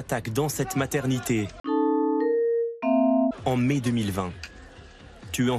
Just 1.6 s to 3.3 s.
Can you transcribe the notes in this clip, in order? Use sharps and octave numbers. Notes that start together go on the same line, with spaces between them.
C#4 D#4 A4 A5
A#4
A#3 C4 E5 F5